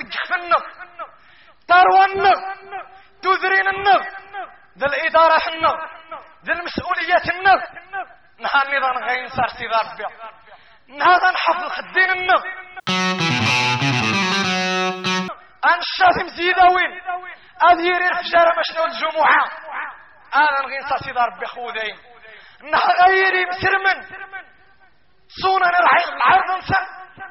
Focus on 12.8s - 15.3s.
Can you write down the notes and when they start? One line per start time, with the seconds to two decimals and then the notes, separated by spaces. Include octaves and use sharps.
12.89 F#3
13.20 E3
13.30 B2
13.41 A2
13.46 C#3
13.51 B2
13.81 C#3
13.92 B2
14.02 A2
14.13 G3
14.22 F#3
14.32 G3
14.44 F#3
15.06 F#3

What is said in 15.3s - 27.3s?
انشاف مزيدوين أذيري الفجارة مشنو الجمعة؟ أنا نغينصر سيدي ربي خوذين. نها غيري مسرمن. صونا نرعي العرض نسا